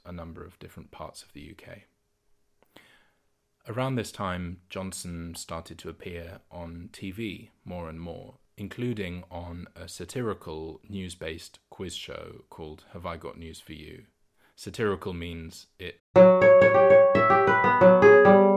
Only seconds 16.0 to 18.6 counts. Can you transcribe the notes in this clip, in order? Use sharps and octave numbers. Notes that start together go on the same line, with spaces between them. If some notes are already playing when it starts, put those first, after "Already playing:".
F#3
C#5
C#5
G4
C#5
E5
G4
B4
B3
F#3
G#4
G3